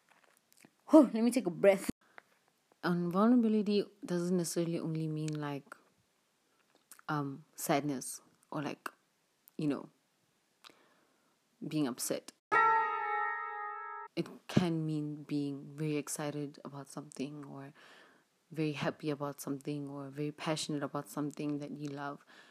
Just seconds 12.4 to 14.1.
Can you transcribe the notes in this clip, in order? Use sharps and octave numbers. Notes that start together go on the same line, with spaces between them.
G#4 A4 A#5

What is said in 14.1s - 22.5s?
It can mean being very excited about something or very happy about something or very passionate about something that you love.